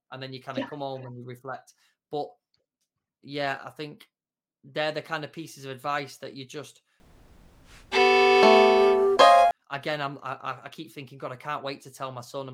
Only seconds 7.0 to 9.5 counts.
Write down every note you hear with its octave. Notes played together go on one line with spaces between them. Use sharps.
B3 G4 A4
A3
C5 C#5 D#5 F5 G#5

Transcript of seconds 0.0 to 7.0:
And then you kind of come home and you reflect. But yeah, I think they're the kind of pieces of advice that you just